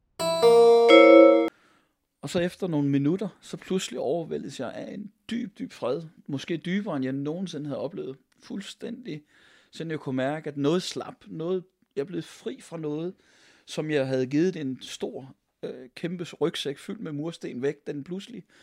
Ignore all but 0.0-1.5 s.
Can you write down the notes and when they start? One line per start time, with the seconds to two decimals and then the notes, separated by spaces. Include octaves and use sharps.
0.20 E4
0.43 A#3
0.89 E4 C5 C#5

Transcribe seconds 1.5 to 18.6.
Og så efter nogle minutter, så pludselig overvældes jeg af en dyb, dyb fred. Måske dybere, end jeg nogensinde havde oplevet. Fuldstændig. Så jeg kunne mærke, at noget slap. Noget, jeg blev fri fra noget, som jeg havde givet en stor, øh, kæmpe rygsæk fyldt med mursten væk. Den pludselig